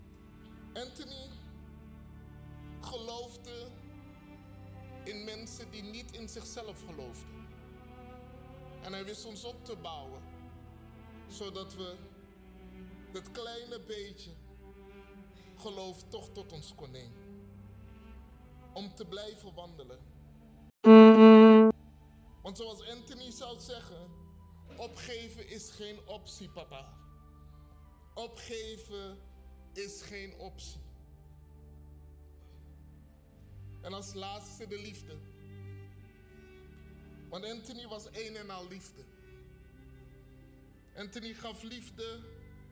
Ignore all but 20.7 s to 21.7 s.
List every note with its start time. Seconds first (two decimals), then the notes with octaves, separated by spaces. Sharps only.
20.86 A3
21.18 A3